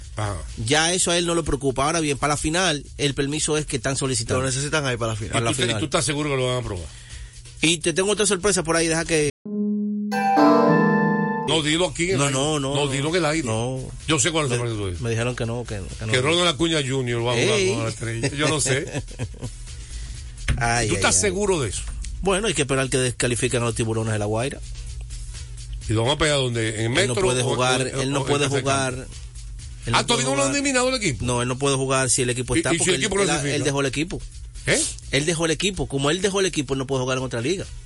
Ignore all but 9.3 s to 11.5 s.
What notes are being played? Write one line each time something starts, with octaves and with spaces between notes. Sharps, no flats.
G#3
B4 G5 A5
G2 D3 A#3 D4 E5 B5 E6
E3 G#3 A5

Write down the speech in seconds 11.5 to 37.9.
No, dilo aquí en el No, no, no. No, dilo en el aire. No. Yo sé cuál es Me, el sorpresa tuya. me dijeron que no, que, que no. Que Ronald Acuña Jr. va a jugar con la estrella. Yo no sé. Ay, ¿Tú ay, estás ay. seguro de eso? Bueno, hay que esperar que descalifiquen a los tiburones de la Guaira. ¿Y lo van a pegar donde? ¿En Él metro? no puede jugar, o- él no puede jugar. Campo? Él Ah, no todavía no lo han eliminado el equipo. No, él no puede jugar si el equipo ¿Y- está y si porque el él, equipo él- clasifica? él dejó el equipo. ¿Eh? Él dejó el equipo. Como él dejó el equipo, él no puede jugar en otra liga.